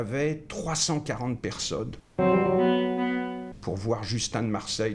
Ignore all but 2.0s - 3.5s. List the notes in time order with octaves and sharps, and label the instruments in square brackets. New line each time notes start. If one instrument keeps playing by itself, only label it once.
[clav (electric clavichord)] F#3 [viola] C4
[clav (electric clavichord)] G3
F#3
[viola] B3
B3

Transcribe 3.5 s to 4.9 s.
pour voir Justin de Marseille